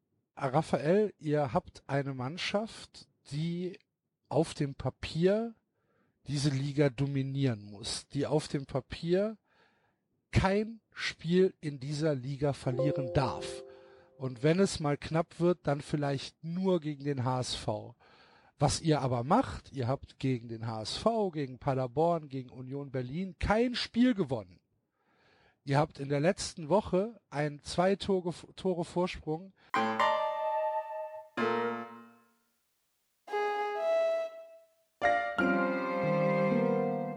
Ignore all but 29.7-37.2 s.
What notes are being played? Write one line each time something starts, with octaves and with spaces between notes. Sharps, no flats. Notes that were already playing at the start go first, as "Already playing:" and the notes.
A2 G5 C6
D5 D#5 A5 A#5 C6
A#2 A3 A#4
G#4
E5
D5 F5 A#6
F3 G3 C4 C#4 F4 C5 F6 D7
D#3
A#3 B3 A#4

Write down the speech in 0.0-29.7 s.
Raphael, ihr habt eine Mannschaft, die auf dem Papier diese Liga dominieren muss, die auf dem Papier kein Spiel in dieser Liga verlieren darf. Und wenn es mal knapp wird, dann vielleicht nur gegen den HSV. Was ihr aber macht, ihr habt gegen den HSV, gegen Paderborn, gegen Union Berlin kein Spiel gewonnen. Ihr habt in der letzten Woche ein zwei Tore, Tore Vorsprung